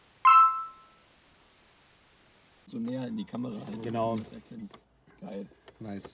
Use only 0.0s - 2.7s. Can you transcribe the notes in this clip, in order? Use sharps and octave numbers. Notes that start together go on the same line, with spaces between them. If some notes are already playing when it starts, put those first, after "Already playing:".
C6 E6